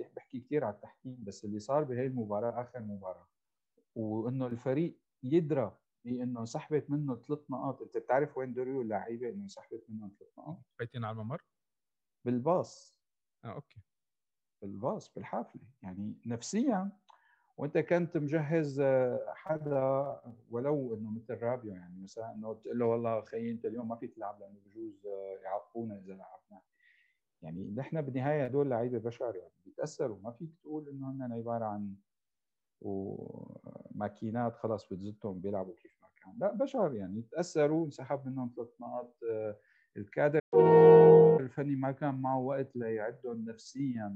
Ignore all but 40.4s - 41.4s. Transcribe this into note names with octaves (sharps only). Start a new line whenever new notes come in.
G#2 E3 A#3 F#4 A#4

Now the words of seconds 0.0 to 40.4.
بحكي كثير على التحكيم بس اللي صار بهي المباراة آخر مباراة وإنه الفريق يدرى بإنه انسحبت منه ثلاث نقاط. أنت بتعرف وين دريو اللعيبة إنه انسحبت منهم ثلاث نقاط؟ بيتين على الممر؟ بالباص. آه okay. بالباص بالحافلة. يعني نفسيا وأنت كنت مجهز آه، حدا ولو إنه مثل رابيو يعني مثلا إنه تقول له والله خيي أنت اليوم ما فيك تلعب لأنه بجوز آه، يعاقبونا إذا لعبنا. يعني نحن بالنهاية هدول لعيبه بشر يعني بيتاثروا ما فيك تقول إنه هن عبارة عن وماكينات خلص بتزتهم بيلعبوا كيف ما كان. لا بشر يعني تاثروا انسحب منهم ثلاث نقاط. آه، الكادر